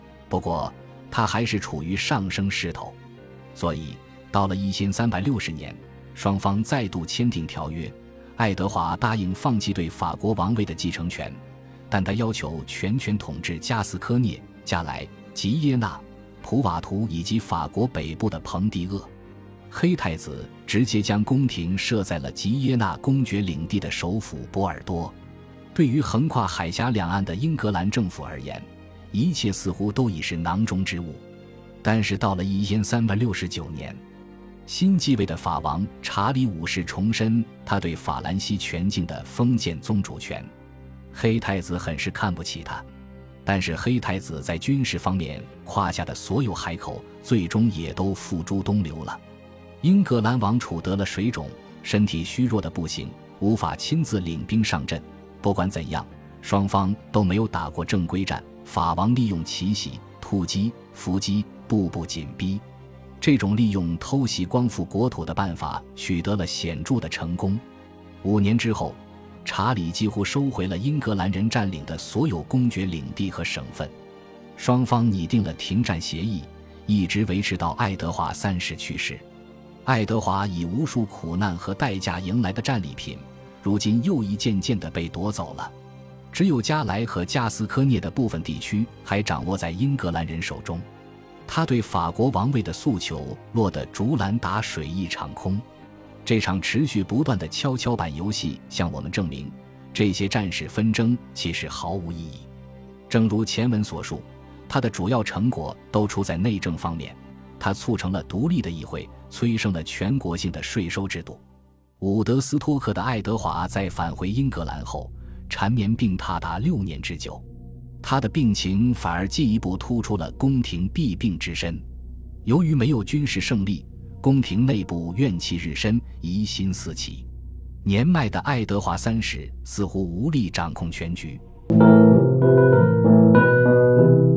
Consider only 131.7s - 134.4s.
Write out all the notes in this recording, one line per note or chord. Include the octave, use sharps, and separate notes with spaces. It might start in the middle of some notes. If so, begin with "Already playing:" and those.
Already playing: A2 E3
A2 E3 A#4
C3 F3
C3 F3 B4
B4
A2 E3 A#4
A2 E3
B2 B4
B2
C3 E3